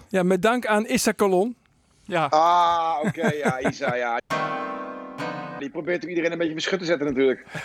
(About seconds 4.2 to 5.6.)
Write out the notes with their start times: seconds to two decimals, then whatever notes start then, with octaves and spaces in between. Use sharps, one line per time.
4.30 D#3 G3 A3 B3 C4 F4
5.18 D3 F3 B3 D#4